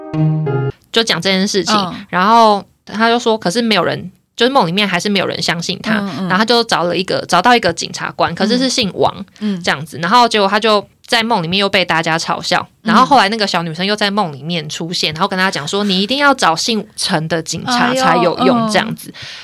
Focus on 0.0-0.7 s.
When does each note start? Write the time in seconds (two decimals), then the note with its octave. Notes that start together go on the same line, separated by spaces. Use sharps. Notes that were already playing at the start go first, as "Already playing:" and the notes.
Already playing: D#4 G4
0.14 D#3
0.46 C3 F4 G#4